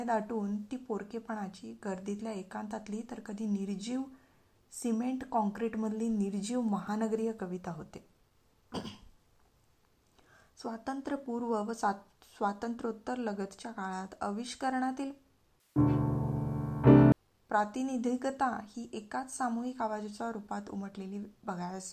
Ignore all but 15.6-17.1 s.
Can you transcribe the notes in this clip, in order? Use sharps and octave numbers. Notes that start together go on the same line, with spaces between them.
E1 D2 D3
C2 C3 E3 A3 D4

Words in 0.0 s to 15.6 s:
दाटून ती पोरकेपणाची गर्दीतल्या एकांतातली तर कधी निर्जीव सिमेंट कॉन्क्रीटमधली निर्जीव महानगरीय कविता होते. स्वातंत्र्यपूर्व व स्वातंत्र्योत्तर लगतच्या काळात आविष्करणातील